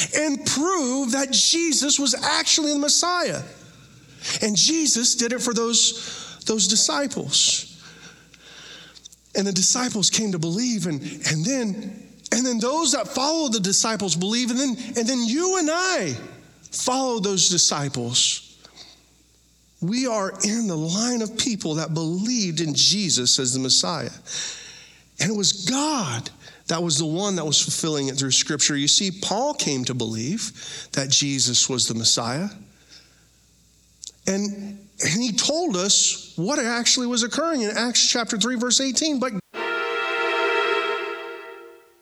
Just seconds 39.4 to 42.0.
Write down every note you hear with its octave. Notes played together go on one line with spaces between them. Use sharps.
F4 G4 G#4 A#4 E5